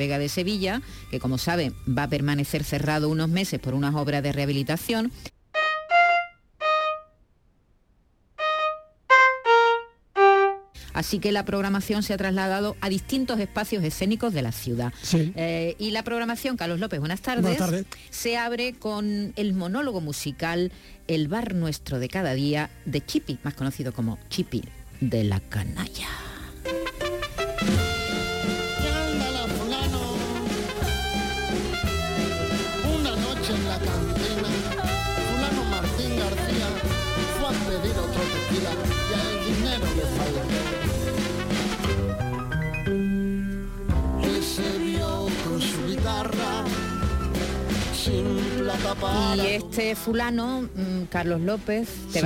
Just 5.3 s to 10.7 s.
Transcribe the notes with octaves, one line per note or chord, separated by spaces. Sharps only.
D#5
F5
D#5
D#5
C5
A#4
G4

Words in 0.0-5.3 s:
Vega de Sevilla, que como saben va a permanecer cerrado unos meses por unas obras de rehabilitación,